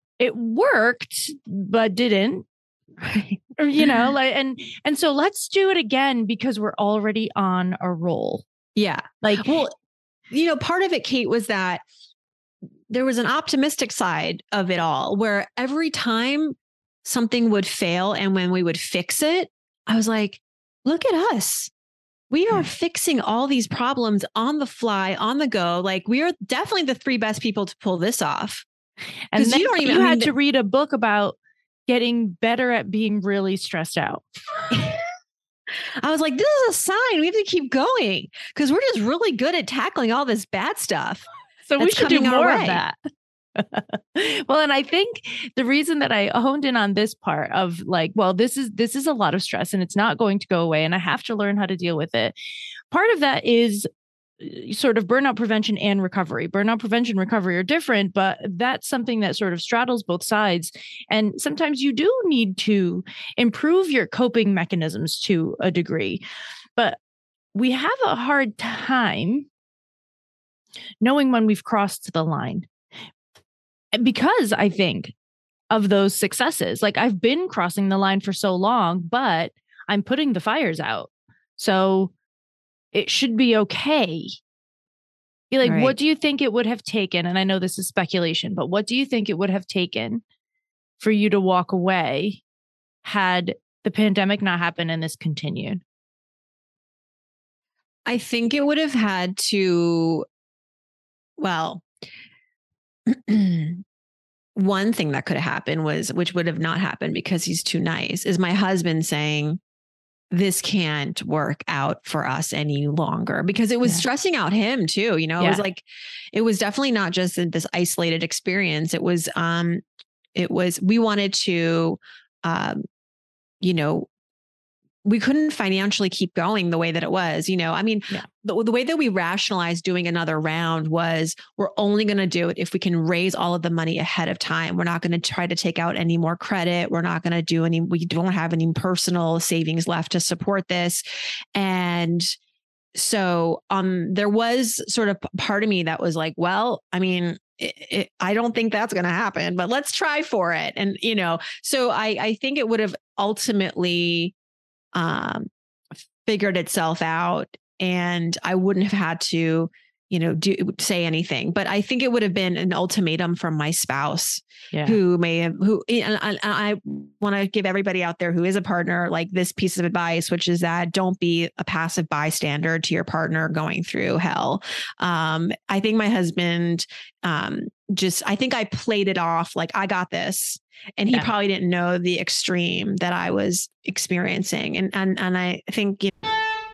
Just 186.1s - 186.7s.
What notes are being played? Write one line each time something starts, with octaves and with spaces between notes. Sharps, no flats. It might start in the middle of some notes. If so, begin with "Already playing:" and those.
A4